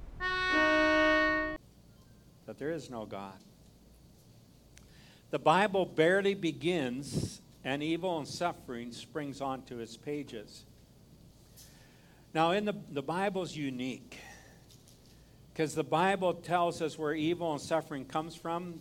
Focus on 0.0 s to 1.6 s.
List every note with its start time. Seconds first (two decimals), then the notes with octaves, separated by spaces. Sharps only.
0.22 F#4
0.50 D#4